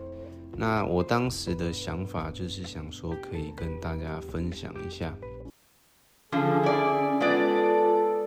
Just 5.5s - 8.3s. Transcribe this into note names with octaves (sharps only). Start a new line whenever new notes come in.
D3 F3 C#4 G#4
E4 D5
G#3 B3 F4 A4 D5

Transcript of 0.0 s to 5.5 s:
那我当时的想法就是想说，可以跟大家分享一下，